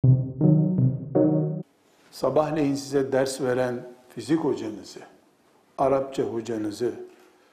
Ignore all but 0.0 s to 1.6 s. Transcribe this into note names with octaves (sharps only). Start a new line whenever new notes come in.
C3
D#3 F#3
C3
D#3 F#3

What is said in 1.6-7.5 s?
sabahleyin size ders veren fizik hocanızı, Arapça hocanızı